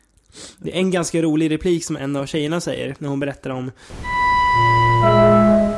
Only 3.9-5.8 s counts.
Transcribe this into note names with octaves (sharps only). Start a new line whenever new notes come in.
B5
A#2
G#3 E5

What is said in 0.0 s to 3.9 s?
Det är en ganska rolig replik som en av tjejerna säger när hon berättar om